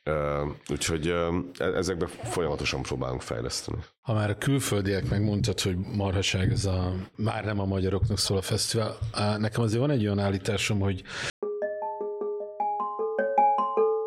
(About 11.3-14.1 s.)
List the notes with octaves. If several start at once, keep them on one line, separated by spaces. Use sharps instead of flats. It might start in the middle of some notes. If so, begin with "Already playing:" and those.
G#4
D#5
A5
G#4
G#4
D#5
G#5
C6
A4
C#5
G#5
C6
A4